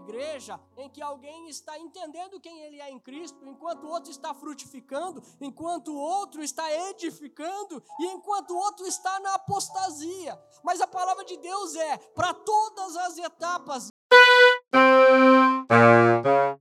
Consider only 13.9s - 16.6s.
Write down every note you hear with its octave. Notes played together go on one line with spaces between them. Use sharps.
B4
C4
A#2
C#3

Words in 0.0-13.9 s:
igreja em que alguém está entendendo quem ele é em Cristo, enquanto o outro está frutificando, enquanto o outro está edificando e enquanto o outro está na apostasia. Mas a palavra de Deus é: para todas as etapas,